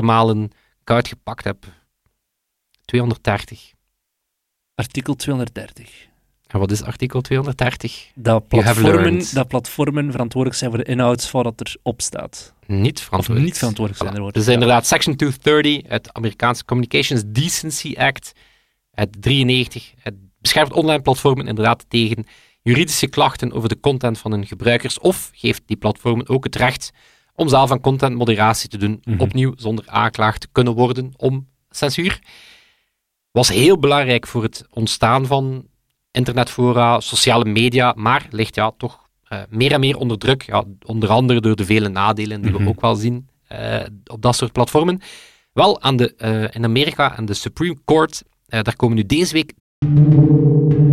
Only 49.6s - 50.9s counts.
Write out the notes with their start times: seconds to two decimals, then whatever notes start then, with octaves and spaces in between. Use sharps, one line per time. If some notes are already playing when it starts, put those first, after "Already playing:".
49.82 D3
49.97 D#3
50.12 C#3
50.71 D3